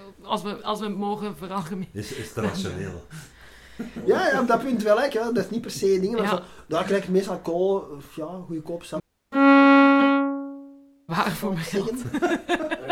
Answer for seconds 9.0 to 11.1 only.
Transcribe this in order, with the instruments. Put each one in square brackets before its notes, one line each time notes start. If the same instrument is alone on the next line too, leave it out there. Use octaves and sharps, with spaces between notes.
[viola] C#4